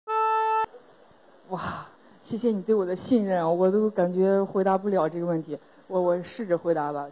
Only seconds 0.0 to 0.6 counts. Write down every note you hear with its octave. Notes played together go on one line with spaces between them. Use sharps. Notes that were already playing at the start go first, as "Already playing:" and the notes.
A4